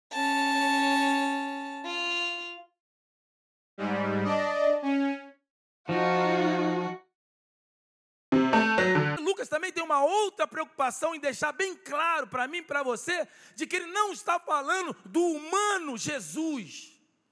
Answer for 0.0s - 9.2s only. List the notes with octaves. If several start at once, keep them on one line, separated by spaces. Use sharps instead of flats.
C#4 A5
F4
G#2 G3
D4 D5 D#5
C#4
F3 D#4 F4 F#4
C3
A3
F#3
D3